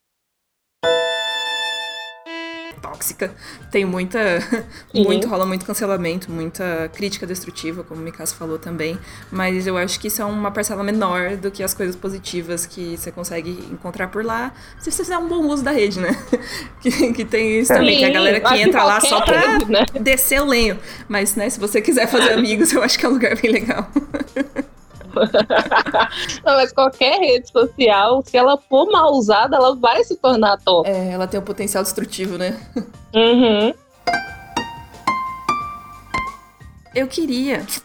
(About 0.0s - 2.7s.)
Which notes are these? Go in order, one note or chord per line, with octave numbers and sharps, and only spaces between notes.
B4 E5 A5 A6
E4